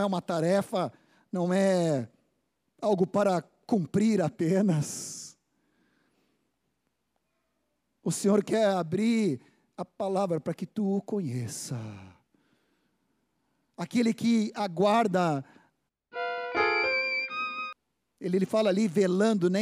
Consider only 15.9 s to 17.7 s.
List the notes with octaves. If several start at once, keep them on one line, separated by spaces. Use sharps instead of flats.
B4 F5
F4 G#4 A4 D7
C5
D#6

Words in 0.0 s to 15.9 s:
é uma tarefa, não é algo para cumprir apenas. O Senhor quer abrir a palavra para que tu o conheça. Aquele que aguarda,